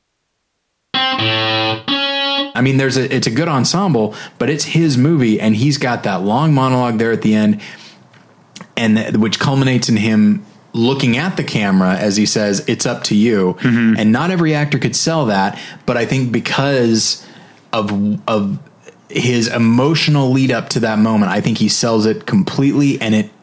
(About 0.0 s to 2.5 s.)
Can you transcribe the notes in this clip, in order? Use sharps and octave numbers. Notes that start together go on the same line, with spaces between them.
C4
A2
C#4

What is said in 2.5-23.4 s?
I mean, there's a it's a good ensemble, but it's his movie, and he's got that long monologue there at the end, and th- which culminates in him looking at the camera as he says, "It's up to you." Mm-hmm. And not every actor could sell that, but I think because of of his emotional lead up to that moment, I think he sells it completely, and it